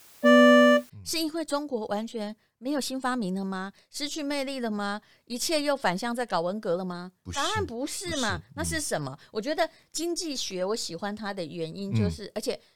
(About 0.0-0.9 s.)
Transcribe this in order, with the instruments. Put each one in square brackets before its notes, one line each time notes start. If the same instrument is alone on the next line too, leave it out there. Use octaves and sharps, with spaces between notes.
[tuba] B3 [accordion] D5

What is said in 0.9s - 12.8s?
是因为中国完全没有新发明了吗？失去魅力了吗？一切又反向在搞文革了吗？答案不是嘛？那是什么？我觉得经济学我喜欢它的原因就是，而且。